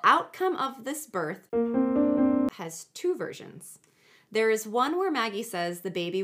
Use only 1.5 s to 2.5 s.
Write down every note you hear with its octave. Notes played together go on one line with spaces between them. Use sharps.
A#3
C4
D4
C4